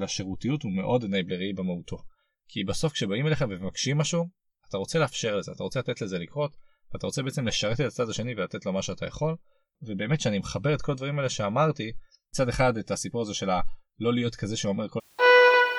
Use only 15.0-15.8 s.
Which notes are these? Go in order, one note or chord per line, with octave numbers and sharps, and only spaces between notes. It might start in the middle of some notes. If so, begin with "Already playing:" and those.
B4